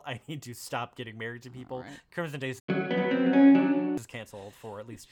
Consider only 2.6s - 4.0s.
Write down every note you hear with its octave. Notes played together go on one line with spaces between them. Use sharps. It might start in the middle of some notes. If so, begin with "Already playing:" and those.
F#3
B3
F#3
C4
F#3
C#4
F#3 D4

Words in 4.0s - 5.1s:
is canceled for at least